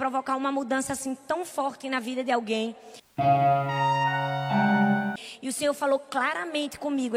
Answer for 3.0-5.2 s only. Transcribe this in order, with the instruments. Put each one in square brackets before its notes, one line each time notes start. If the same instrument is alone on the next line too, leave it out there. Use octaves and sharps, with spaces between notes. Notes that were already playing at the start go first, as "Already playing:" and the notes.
[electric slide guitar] C#3 C#4 [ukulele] F5 G#5
[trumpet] A#5
F#5
[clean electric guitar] G3 G#3 A5 [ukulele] E5 G5 A#5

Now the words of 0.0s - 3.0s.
Provocar uma mudança assim tão forte na vida de alguém.